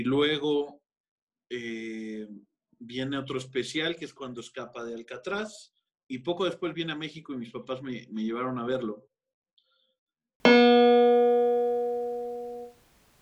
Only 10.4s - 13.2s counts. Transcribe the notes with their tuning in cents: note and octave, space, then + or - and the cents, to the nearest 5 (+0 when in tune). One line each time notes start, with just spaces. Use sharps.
B3 -40